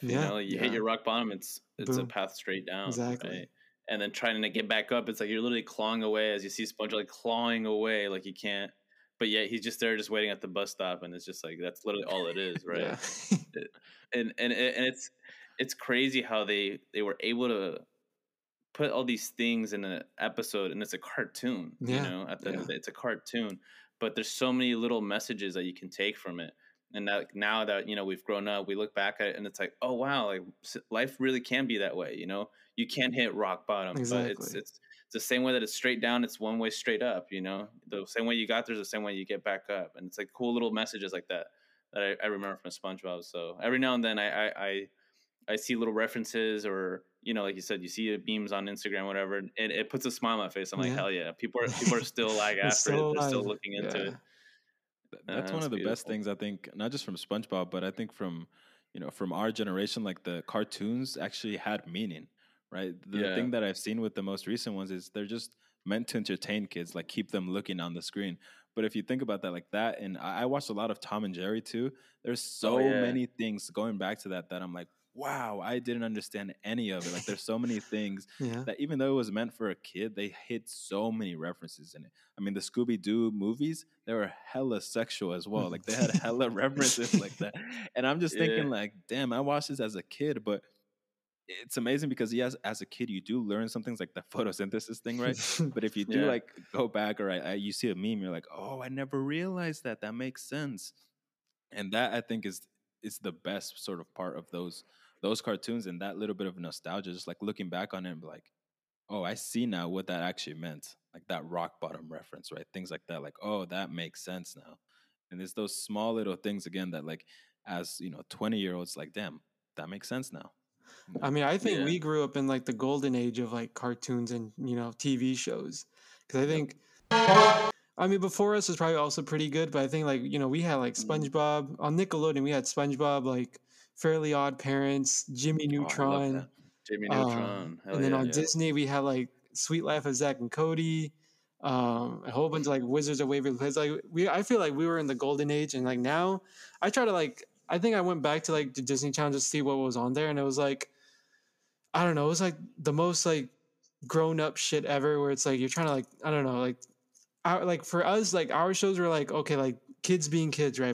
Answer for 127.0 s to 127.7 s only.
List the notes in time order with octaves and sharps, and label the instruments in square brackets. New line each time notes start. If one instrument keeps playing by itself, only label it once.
[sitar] A3
F#3
G#3